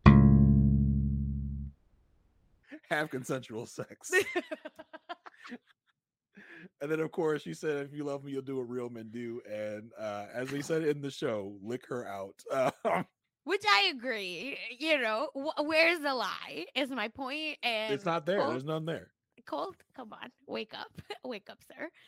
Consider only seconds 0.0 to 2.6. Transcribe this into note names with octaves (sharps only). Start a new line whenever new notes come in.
C#2 A2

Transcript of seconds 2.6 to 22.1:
have consensual sex. and then of course she said, if you love me, you'll do what real men do. And uh as we said in the show, lick her out. Um, Which I agree. You know, wh- where's the lie? Is my point. And it's not there. Colt- There's none there. Colt, come on, wake up, wake up, sir.